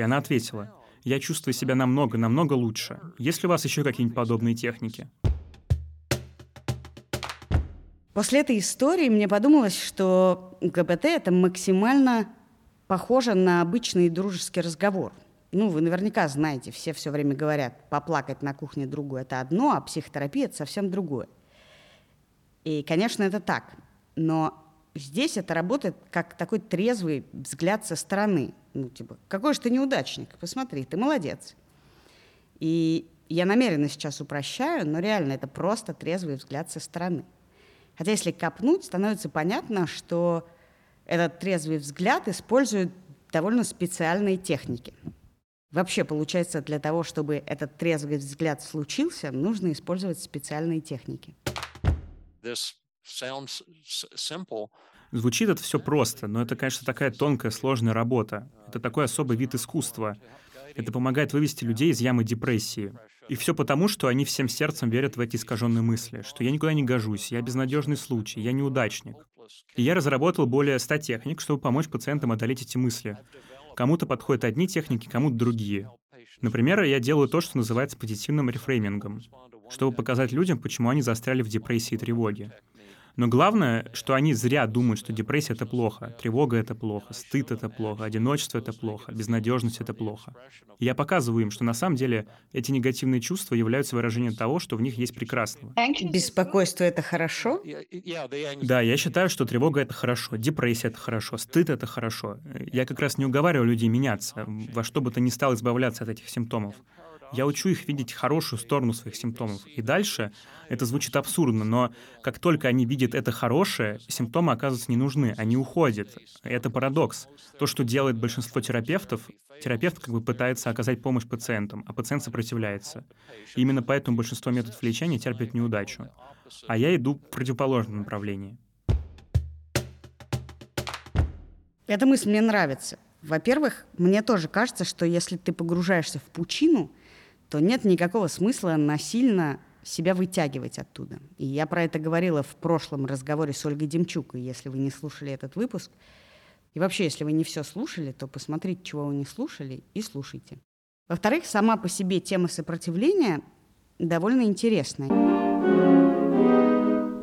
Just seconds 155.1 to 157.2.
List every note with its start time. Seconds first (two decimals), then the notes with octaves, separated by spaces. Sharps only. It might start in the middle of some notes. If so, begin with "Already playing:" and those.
Already playing: G3 A#3 D4
155.26 F4
155.61 F3 G#3 C#4 F4 F#4
156.31 G#3 B3 D#4 G4